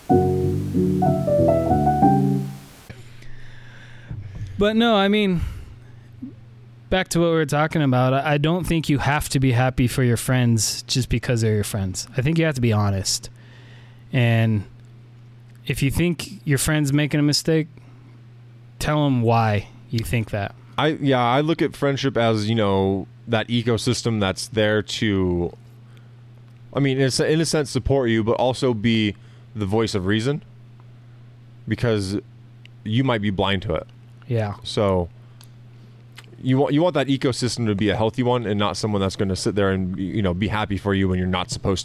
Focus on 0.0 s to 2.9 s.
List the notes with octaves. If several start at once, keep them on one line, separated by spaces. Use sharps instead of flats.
F#2 C#3 F#3 F#5
G1
F#2 D3 F#3
F#5
F#1 E5
D5
E2 B2
E5
E5
D2 F#5
F#5
C#3 G3 G5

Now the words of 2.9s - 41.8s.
but no, I mean, back to what we were talking about. I I don't think you have to be happy for your friends just because they're your friends. I think you have to be honest. And if you think your friend's making a mistake, tell them why you think that. I yeah, I look at friendship as you know that ecosystem that's there to. I mean, it's in a sense support you, but also be the voice of reason, because you might be blind to it. Yeah. So you want you want that ecosystem to be a healthy one, and not someone that's going to sit there and you know be happy for you when you're not supposed